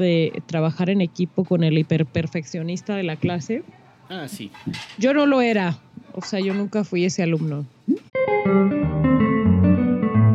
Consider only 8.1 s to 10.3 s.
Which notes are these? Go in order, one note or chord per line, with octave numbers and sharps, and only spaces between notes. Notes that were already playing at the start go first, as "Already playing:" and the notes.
C5
G#4
G3
D4
D#2
C4
A3
F#2
D4
B3
A3
A2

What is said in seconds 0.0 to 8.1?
de trabajar en equipo con el hiperperfeccionista de la clase. Ah, sí. Yo no lo era, o sea, yo nunca fui ese alumno